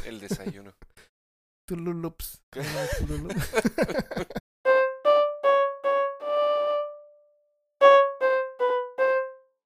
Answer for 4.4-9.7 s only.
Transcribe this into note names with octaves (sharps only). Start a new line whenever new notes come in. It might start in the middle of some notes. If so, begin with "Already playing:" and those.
C5
D5
C#5
C#5
D5
C#5
C5
B4
C5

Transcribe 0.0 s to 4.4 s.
el desayuno. Tululups. Tululup.